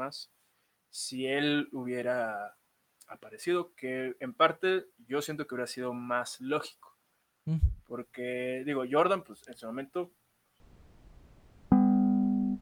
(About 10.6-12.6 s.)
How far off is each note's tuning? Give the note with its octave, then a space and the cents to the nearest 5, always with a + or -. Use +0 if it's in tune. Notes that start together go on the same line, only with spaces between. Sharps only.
G3 +45 B3 +30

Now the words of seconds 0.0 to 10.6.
más. Si él hubiera aparecido, que en parte yo siento que hubiera sido más lógico, mm. porque digo, Jordan, pues en su momento